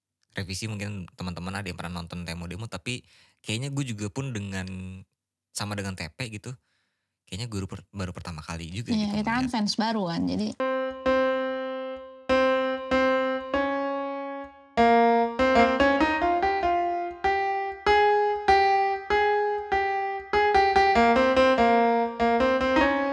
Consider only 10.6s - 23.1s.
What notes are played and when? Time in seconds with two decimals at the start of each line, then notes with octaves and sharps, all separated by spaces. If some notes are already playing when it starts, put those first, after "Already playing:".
Already playing: C4
11.06 C4
12.29 C4
12.91 C4
13.54 C#4
14.77 A#3
15.39 C4
15.55 A#3
15.59 C4
15.80 C#4
16.00 D#4
16.22 F4
16.43 G4
16.63 F4
17.24 G4
17.87 G#4
18.48 G4
19.10 G#4
19.72 G4
20.33 G#4
20.54 G4
20.76 G4
20.95 A#3
21.16 C4
21.36 C4
21.58 A#3
22.20 A#3
22.40 C4
22.61 C4
22.76 D#4
22.81 C#4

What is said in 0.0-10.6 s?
revisi mungkin teman-teman ada yang pernah nonton demo demo tapi kayaknya gue juga pun dengan sama dengan TP gitu kayaknya gue baru, baru pertama kali juga Iya gitu kita kan fans baru kan jadi